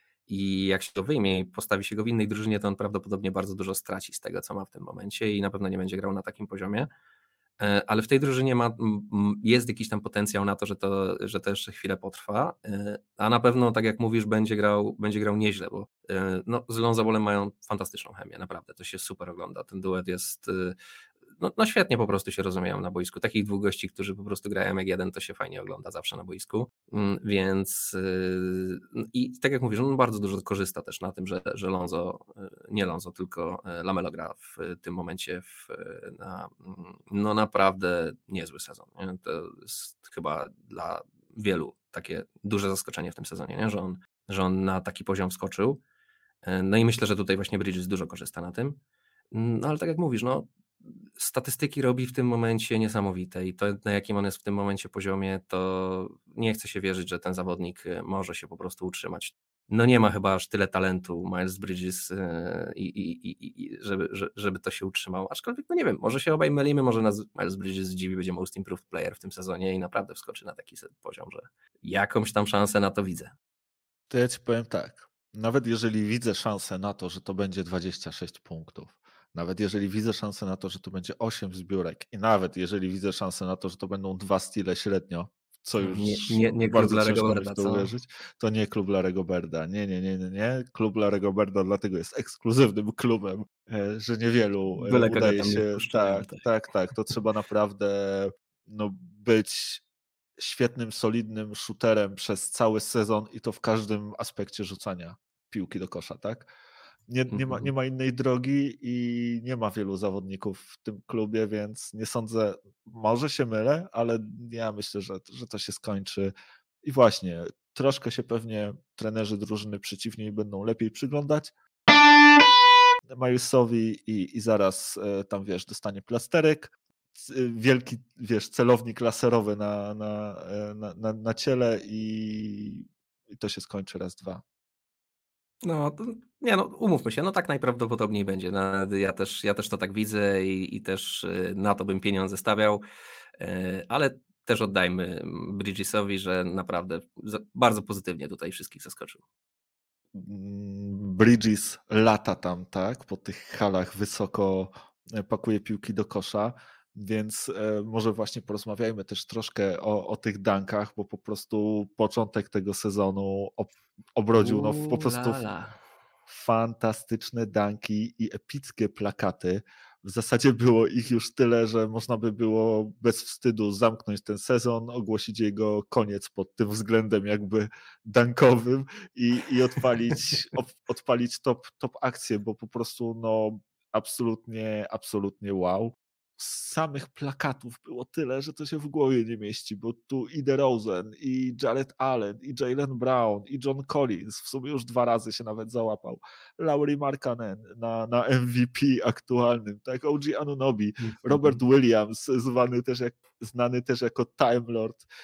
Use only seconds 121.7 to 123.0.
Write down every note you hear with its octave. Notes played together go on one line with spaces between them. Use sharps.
D4
B4